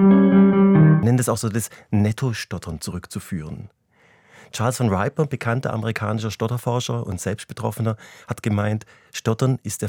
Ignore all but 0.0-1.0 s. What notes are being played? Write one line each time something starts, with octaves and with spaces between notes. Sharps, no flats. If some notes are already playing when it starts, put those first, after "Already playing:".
Already playing: G3
C#4
G3
G3
D#3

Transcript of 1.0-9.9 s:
nennen das auch so das Netto-Stottern zurückzuführen. Charles von Riper, bekannter amerikanischer Stotterforscher und Selbstbetroffener, hat gemeint, Stottern ist der